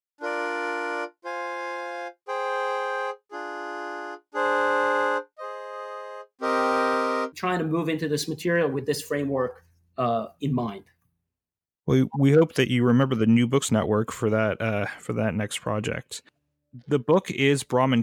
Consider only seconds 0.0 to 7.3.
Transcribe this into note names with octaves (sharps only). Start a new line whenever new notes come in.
D4 F4 A#4 D5
F4 C5 F5 G#5
G#4 C5 G5
D4 F4 G#4
D4 G#4 C5
G#4 C5 D#5
C4 G4 A#4 D#5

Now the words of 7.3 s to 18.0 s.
trying to move into this material with this framework uh, in mind. Well, we hope that you remember the New Books Network for that uh, for that next project. The book is Brahmin